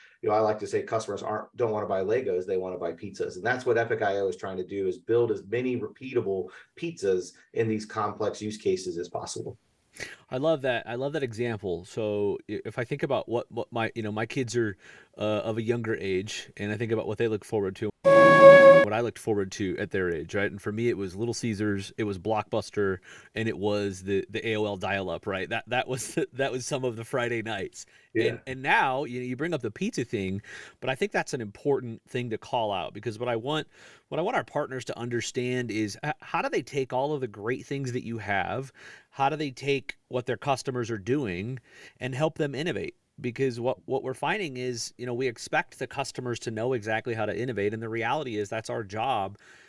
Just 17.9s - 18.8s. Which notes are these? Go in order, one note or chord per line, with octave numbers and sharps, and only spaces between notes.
C#5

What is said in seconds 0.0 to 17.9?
you know, I like to say customers aren't don't want to buy Legos, they want to buy pizzas. And that's what Epic IO is trying to do is build as many repeatable pizzas in these complex use cases as possible. I love that. I love that example. So if I think about what, what my you know my kids are uh, of a younger age, and I think about what they look forward to, and